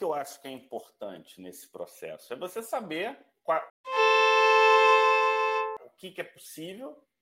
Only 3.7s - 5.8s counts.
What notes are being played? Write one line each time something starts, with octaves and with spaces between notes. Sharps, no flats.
A4 C5